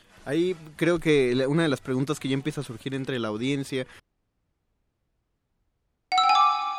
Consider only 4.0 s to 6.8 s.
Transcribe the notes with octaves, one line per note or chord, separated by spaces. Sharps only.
F#5
E6
G5
G#5
D6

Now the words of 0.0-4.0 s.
Ahí creo que una de las preguntas que ya empieza a surgir entre la audiencia,